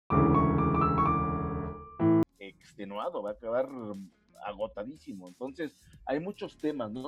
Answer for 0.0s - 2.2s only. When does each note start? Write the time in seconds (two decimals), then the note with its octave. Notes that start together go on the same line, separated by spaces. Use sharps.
0.10 E1 D2 C#3 E3 D6
0.34 C#6
0.58 D6
0.74 D6
0.81 E6
0.98 C#6
1.05 D6
1.99 A2 E3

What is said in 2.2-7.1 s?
extenuado, va a acabar agotadísimo. Entonces, hay muchos temas, ¿no?